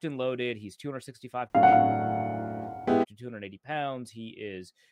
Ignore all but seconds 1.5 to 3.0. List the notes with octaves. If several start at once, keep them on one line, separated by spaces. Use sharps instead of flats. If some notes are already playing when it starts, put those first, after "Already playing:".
A2 F#3 A3 D4 F5
F#5
F5
G#3 B3 E4 G4 G5